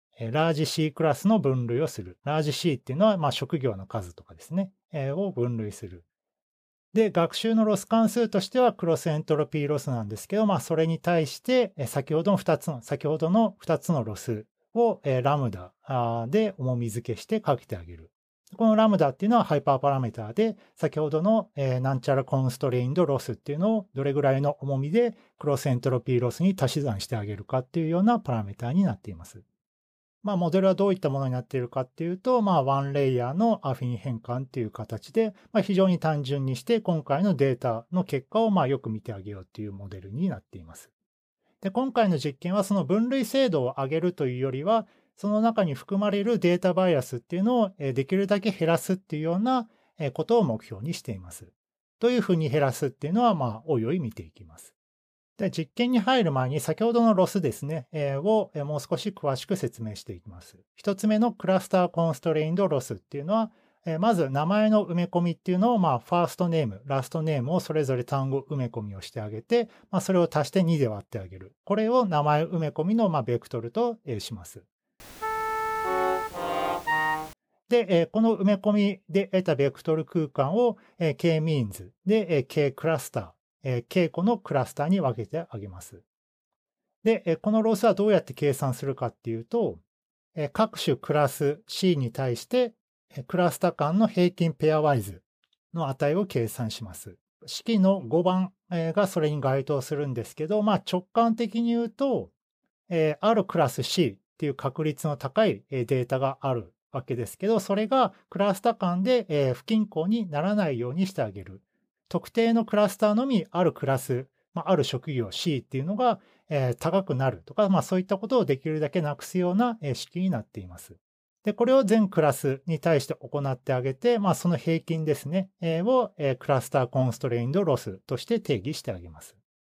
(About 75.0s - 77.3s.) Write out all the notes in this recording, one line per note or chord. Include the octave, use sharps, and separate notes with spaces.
A4
F#3 C#4 F#4
G2 D#3 F3
D#3 A#5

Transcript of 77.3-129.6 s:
で、え、この埋め込みで得たベクトル空間を、え、k-means で、えー、k クラスター、えー、k 個のクラスターに分けてあげます。で、えこのロスはどうやって計算するかっていうと、え各種クラス C に対して、えクラスター間の平均ペアワイズの値を計算します。式の5番がそれに該当するんですけど、まあ直感的に言うと、えあるクラス C っていう確率の高いデータがあるわけですけど、それがクラスター間で不均衡にならないようにしてあげる。特定のクラスターのみあるクラス、まあ、ある職業 C っていうのが、高くなるとか、まあそういったことをできるだけなくすような、式になっています。で、これを全クラスに対して行ってあげて、まあその平均ですね、を、クラスターコンストレインドロスとして定義してあげます。